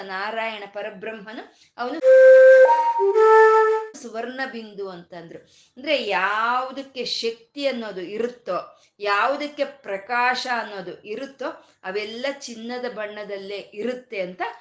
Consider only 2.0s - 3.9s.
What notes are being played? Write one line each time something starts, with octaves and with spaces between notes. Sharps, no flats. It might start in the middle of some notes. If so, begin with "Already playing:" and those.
C5
A#5
G4
A4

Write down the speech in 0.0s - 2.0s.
ನಾರಾಯಣ ಪರಬ್ರಹ್ಮನು ಅವನು